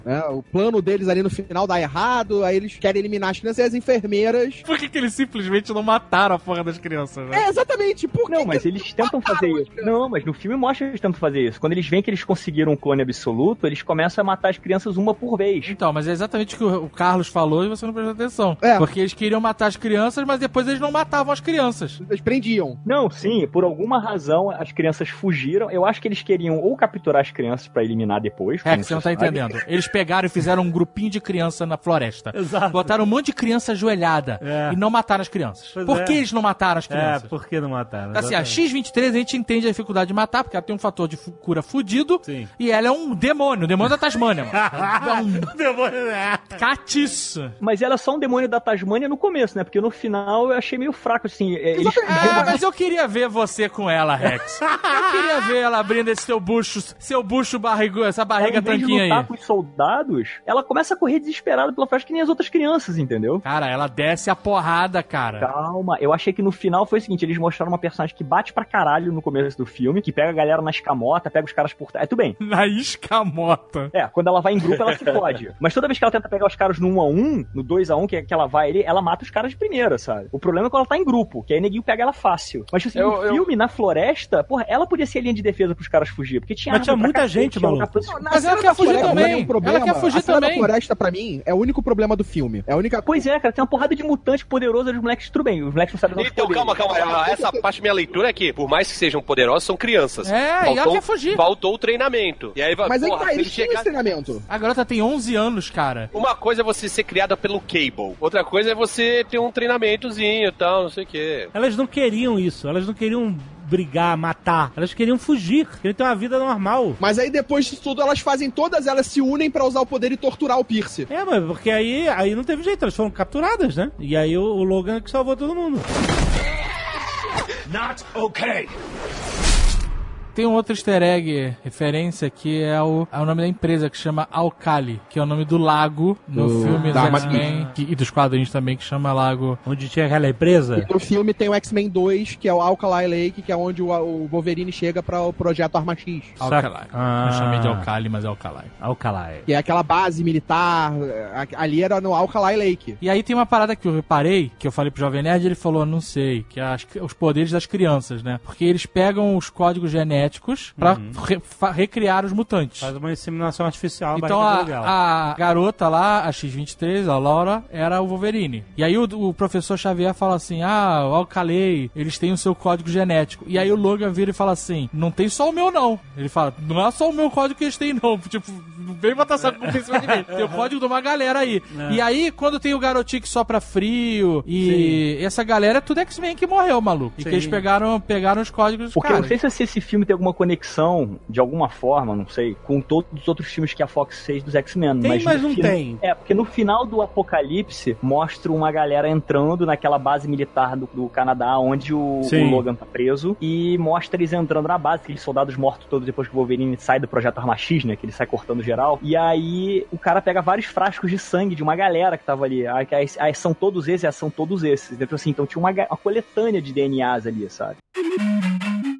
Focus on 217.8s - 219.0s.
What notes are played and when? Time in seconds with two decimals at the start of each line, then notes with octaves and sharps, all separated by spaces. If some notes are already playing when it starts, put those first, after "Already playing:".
217.96 F#4
218.03 E4
218.11 F#4
218.19 G#3
218.42 F#3
218.61 F#3
218.64 G#3
218.83 C#4